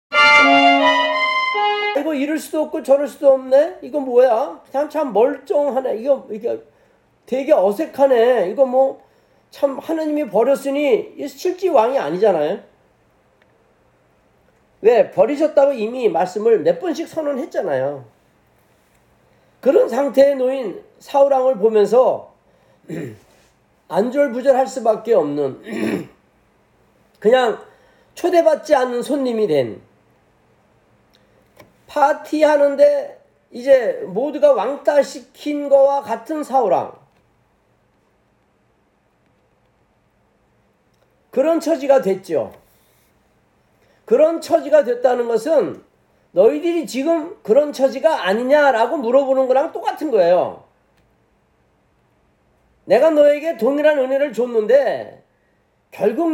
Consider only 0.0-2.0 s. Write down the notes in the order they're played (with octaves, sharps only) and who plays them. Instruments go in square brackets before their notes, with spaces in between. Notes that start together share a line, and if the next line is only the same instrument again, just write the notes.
[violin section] D5 A5 D6 F6 C7
C#4 F5
D#5 B5
C6
G#4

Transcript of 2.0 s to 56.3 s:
이거 이럴 수도 없고 저럴 수도 없네? 이거 뭐야? 그냥 참 멀쩡하네. 이거, 이게 되게 어색하네. 이거 뭐, 참 하나님이 버렸으니, 이 실제 왕이 아니잖아요. 왜? 버리셨다고 이미 말씀을 몇 번씩 선언했잖아요. 그런 상태에 놓인 사울왕을 보면서, 안절부절할 수밖에 없는 그냥 초대받지 않는 손님이 된 파티하는데 이제 모두가 왕따 시킨 거와 같은 사울왕 그런 처지가 됐죠. 그런 처지가 됐다는 것은 너희들이 지금 그런 처지가 아니냐라고 물어보는 거랑 똑같은 거예요. 내가 너에게 동일한 은혜를 줬는데 결국